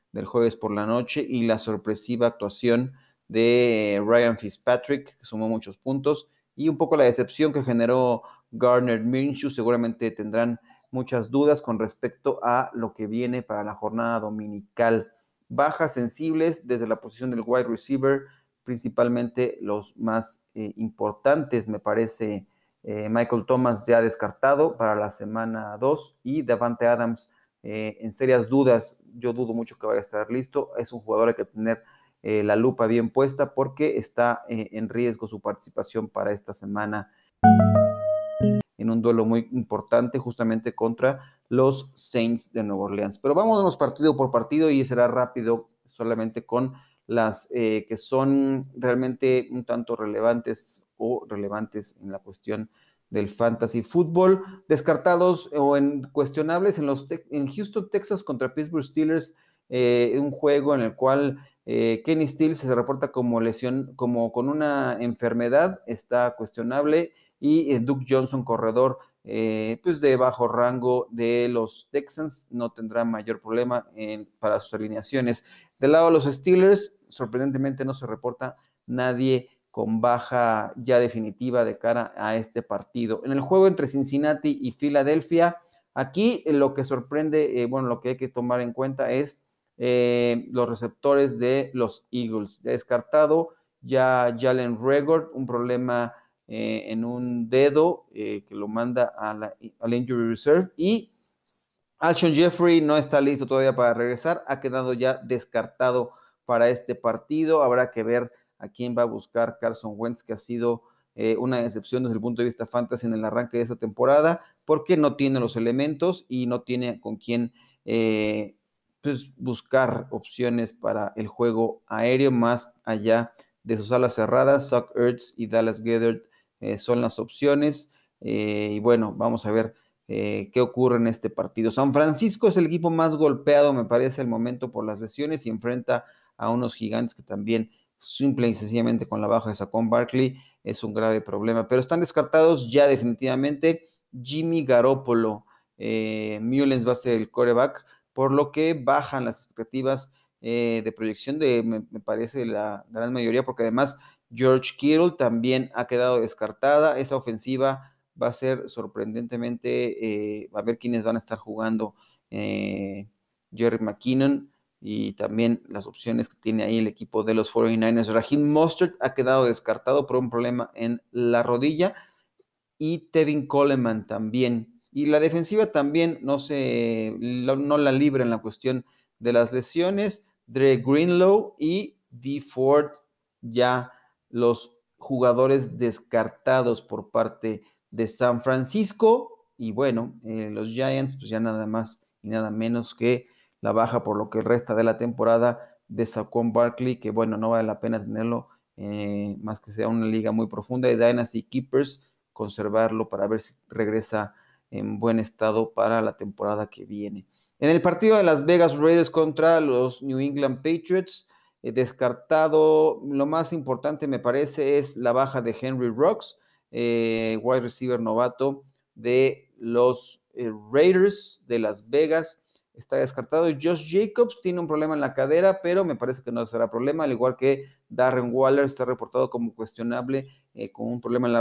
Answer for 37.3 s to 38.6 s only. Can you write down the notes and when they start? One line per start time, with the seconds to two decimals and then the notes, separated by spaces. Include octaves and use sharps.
37.43 G#2 F#3 A3 F#5
37.59 E5
37.75 D#5
38.41 B2 G#3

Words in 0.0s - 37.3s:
del jueves por la noche y la sorpresiva actuación de Ryan Fitzpatrick, que sumó muchos puntos, y un poco la decepción que generó Garner Minshew. Seguramente tendrán muchas dudas con respecto a lo que viene para la jornada dominical. Bajas sensibles desde la posición del wide receiver, principalmente los más eh, importantes, me parece. Eh, Michael Thomas ya descartado para la semana 2 y Davante Adams eh, en serias dudas. Yo dudo mucho que vaya a estar listo. Es un jugador hay que tener la lupa bien puesta porque está en riesgo su participación para esta semana